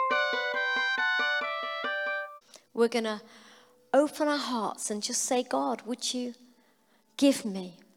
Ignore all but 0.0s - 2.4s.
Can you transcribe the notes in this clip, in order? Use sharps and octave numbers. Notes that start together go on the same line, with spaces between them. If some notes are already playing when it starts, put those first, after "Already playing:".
Already playing: C5
D5 F#5
B4
G5 C6
C6
F#5 A5
D5
E5 D6
D5
D5 G5
D6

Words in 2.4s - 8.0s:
We're going to open our hearts and just say, God, would you give me